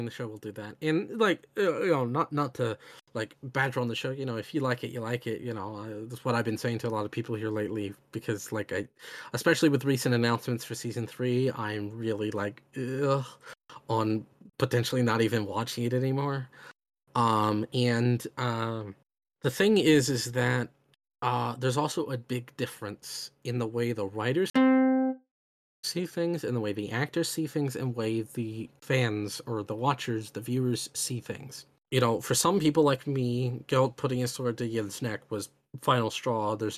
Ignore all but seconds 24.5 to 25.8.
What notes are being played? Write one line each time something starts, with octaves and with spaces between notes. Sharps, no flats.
C4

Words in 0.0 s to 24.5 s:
the show will do that. And like uh, you know, not not to like badger on the show. You know, if you like it, you like it. You know, uh, that's what I've been saying to a lot of people here lately. Because like I, especially with recent announcements for season three, I'm really like ugh, on potentially not even watching it anymore. Um, and um, the thing is, is that uh, there's also a big difference in the way the writers